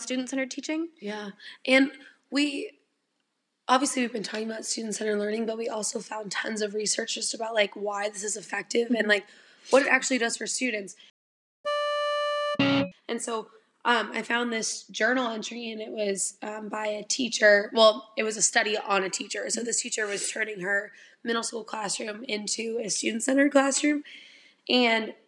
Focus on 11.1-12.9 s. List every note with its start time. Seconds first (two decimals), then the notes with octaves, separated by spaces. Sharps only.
11.65 D5
12.60 B1 C#4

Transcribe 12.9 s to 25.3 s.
And so um, I found this journal entry and it was um, by a teacher. Well, it was a study on a teacher. So this teacher was turning her middle school classroom into a student centered classroom. And